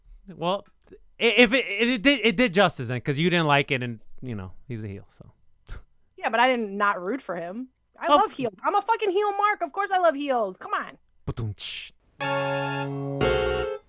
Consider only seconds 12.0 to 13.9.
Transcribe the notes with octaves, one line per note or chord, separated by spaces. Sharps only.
F#2 C#3 C#5 G#5 A5 F6
B1 F#4 G#4 A4 C5 F6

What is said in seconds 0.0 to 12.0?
well, if it, it, it did it did justice then because you didn't like it and you know he's a heel. So Yeah, but I didn't not root for him. I Oh. love heels. I'm a fucking heel mark. Of course I love heels. Come on.